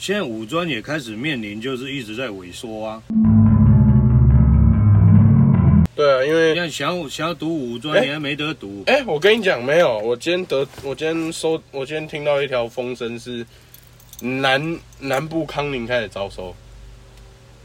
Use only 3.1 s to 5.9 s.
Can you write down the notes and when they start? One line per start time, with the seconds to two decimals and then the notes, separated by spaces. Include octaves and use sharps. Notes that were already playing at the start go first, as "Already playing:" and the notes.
Already playing: A3 C#4
3.24 G#1
3.45 C#2
3.66 B2
3.88 B2
4.09 C#2
4.29 A1
4.52 G#2
4.72 G#2
4.94 A1
5.07 G#3
5.14 C#3 F#3 A3
5.36 F#1
5.57 E2 A3
5.67 G#3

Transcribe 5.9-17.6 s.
对啊，因为你看想要想要读五专，欸、你还没得读。哎、欸，我跟你讲，没有。我今天得，我今天收，我今天听到一条风声是南南部康宁开始招收。